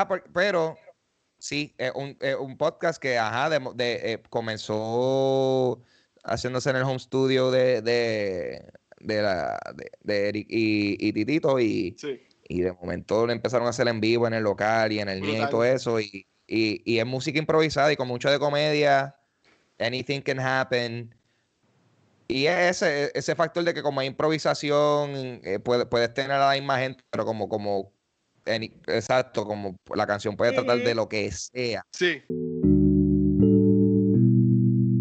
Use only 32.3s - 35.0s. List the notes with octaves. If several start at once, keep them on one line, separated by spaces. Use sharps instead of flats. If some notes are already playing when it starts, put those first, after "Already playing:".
Already playing: E3 B3 F#4 A4
D2 D3 G3 D4 F#4
A2 G3 D4 F#4 A4
B2 G3 B3 E4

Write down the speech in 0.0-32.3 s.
pero, sí, es un, un, podcast que ajá, de, eh, comenzó haciéndose en el home studio de, de, la, de, Eric y, Titito y, y de momento le empezaron a hacer en vivo en el local y en el mío y todo eso y, y, es música improvisada y con mucho de comedia, anything can happen. Y ese, ese factor de que como hay improvisación, eh, puedes tener a la misma gente, pero como, como exacto, como la canción puede tratar de lo que sea. Sí.